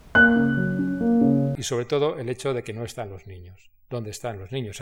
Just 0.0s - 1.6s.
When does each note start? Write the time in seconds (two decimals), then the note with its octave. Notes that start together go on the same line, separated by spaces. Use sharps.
0.15 A#3 F#6
0.36 C#3
0.57 F#3
0.79 C#4
1.01 A#3
1.21 C#3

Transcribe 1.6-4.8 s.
Y sobre todo el hecho de que no están los niños. ¿Dónde están los niños?